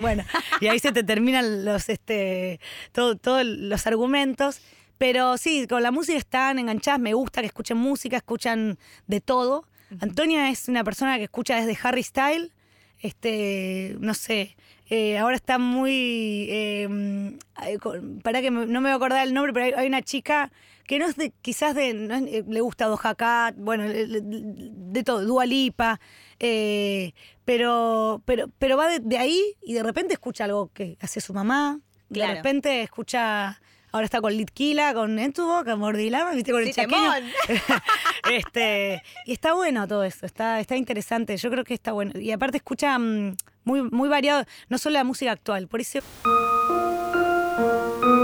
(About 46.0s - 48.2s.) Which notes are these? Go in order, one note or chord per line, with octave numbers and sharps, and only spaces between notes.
A#3 D#6
F4
F4 F6
A#3
B3 D#6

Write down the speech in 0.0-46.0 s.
Bueno, y ahí se te terminan los, este, todo- todos los argumentos. Pero sí, con la música están enganchadas, me gusta que escuchen música, escuchan de todo. Antonia es una persona que escucha desde Harry Style, este, no sé, eh, ahora está muy, eh, con- para que me- no me voy a acordar el nombre, pero hay, hay una chica que no es de, quizás de, no es- eh, le gusta Doja Cat, bueno, le- de todo, Dua Lipa, eh, pero, pero, pero va de, de ahí y de repente escucha algo que hace su mamá, Claro. de repente escucha, ahora está con Litquila, con Entubo, con Mordilama, viste, con el chaqueño. este, y está bueno todo eso, está, está interesante, yo creo que está bueno. Y aparte escucha mm, muy, muy variado, no solo la música actual, por ahí se